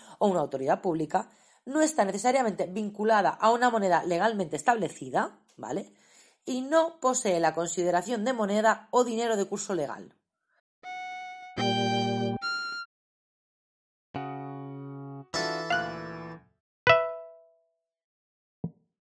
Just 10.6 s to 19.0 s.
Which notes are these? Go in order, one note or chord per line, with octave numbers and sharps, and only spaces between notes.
F#5
A#2 G3 G5 G6
F6
C#3 F#4 F#5 D#6
E3 D4 F4 F#4 A4 E5
D2 A#2 F5 F#6
B4 E5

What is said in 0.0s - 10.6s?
o una autoridad pública, no está necesariamente vinculada a una moneda legalmente establecida, ¿vale? Y no posee la consideración de moneda o dinero de curso legal